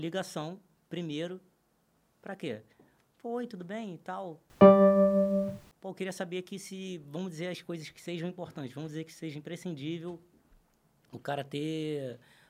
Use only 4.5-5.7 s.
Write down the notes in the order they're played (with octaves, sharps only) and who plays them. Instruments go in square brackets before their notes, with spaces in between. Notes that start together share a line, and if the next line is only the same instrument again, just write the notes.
[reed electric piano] G3 D5